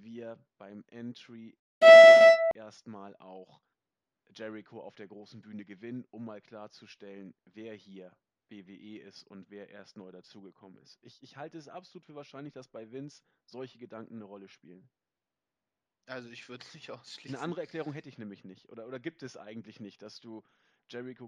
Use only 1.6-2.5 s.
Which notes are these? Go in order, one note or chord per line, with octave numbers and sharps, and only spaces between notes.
E5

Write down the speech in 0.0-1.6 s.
wir beim Entry